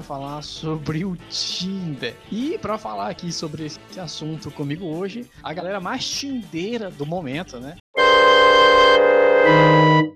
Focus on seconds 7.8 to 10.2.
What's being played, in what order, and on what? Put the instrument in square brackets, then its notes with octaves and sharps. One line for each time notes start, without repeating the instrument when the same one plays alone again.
[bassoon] G2 [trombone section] G#4 A#4 C5 [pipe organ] C6 G6
[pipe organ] D#3 B5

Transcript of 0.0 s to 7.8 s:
falar sobre o Tinder. E para falar aqui sobre esse assunto comigo hoje, a galera mais tindeira do momento, né?